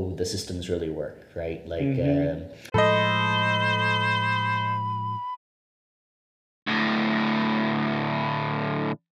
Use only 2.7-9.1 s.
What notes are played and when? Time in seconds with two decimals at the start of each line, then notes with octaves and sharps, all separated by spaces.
2.74 A2 F3 G#3 A4 C5 D#5 B5
6.67 D2 A2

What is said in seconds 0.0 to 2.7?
the systems really work, right? Like Mm-hmm. um,